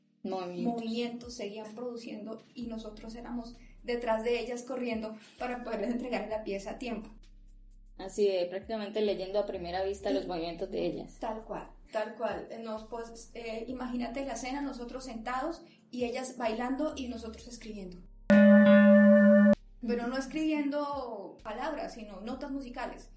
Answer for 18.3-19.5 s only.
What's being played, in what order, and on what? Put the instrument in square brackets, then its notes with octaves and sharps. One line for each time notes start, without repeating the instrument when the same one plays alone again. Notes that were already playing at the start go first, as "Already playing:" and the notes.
Already playing: [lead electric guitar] G#3 [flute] D5
[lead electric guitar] G#3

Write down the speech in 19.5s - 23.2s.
Pero no escribiendo palabras, sino notas musicales.